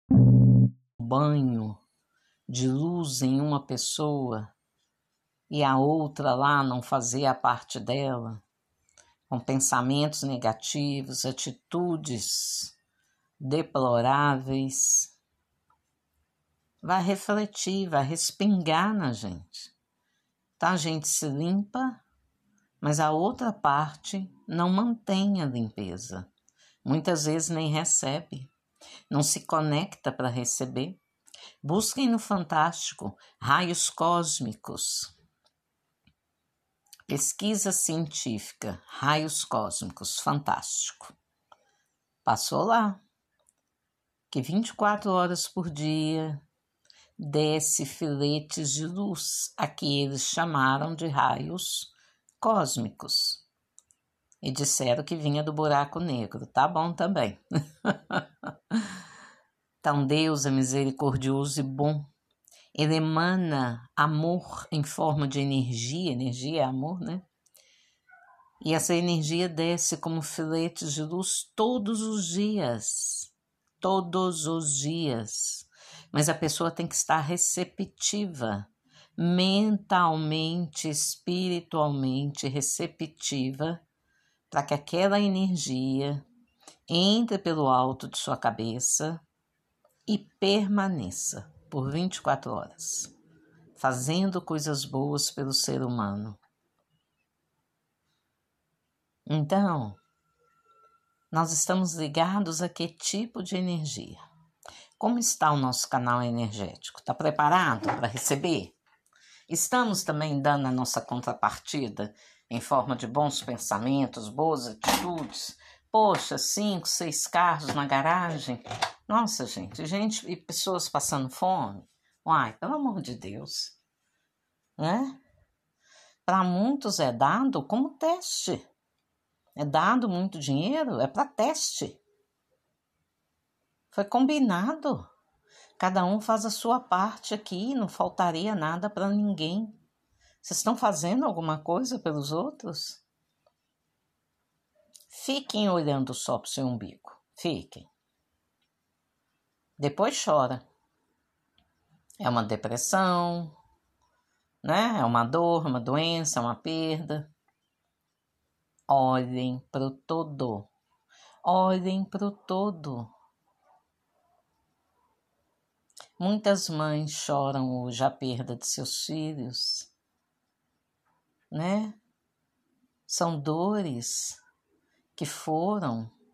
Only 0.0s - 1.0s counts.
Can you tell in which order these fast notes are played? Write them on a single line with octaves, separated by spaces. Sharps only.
C4 G3 B2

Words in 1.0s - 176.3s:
banho de luz em uma pessoa e a outra lá não fazer a parte dela, com pensamentos negativos, atitudes deploráveis, vai refletir, vai respingar na gente. Tá? A gente se limpa, mas a outra parte não mantém a limpeza. Muitas vezes nem recebe, não se conecta para receber. Busquem no Fantástico raios cósmicos. Pesquisa científica, raios cósmicos, fantástico. Passou lá que 24 horas por dia desce filetes de luz, a que eles chamaram de raios cósmicos. E disseram que vinha do buraco negro. Tá bom também. então, Deus é misericordioso e bom. Ele emana amor em forma de energia. Energia é amor, né? E essa energia desce como filetes de luz todos os dias todos os dias. Mas a pessoa tem que estar receptiva, mentalmente, espiritualmente receptiva, para que aquela energia entre pelo alto de sua cabeça e permaneça por 24 horas, fazendo coisas boas pelo ser humano. Então, nós estamos ligados a que tipo de energia? Como está o nosso canal energético? Está preparado para receber? Estamos também dando a nossa contrapartida em forma de bons pensamentos, boas atitudes. Poxa, cinco, seis carros na garagem. Nossa, gente, gente e pessoas passando fome. Uai, pelo amor de Deus. Né? Para muitos é dado como teste é dado muito dinheiro, é para teste. Foi combinado. Cada um faz a sua parte aqui, não faltaria nada para ninguém. Vocês estão fazendo alguma coisa pelos outros? Fiquem olhando só para o seu umbigo. Fiquem. Depois chora. É uma depressão, né? É uma dor, uma doença, uma perda. Olhem para o todo. Olhem para o todo. Muitas mães choram hoje a perda de seus filhos, né? São dores que foram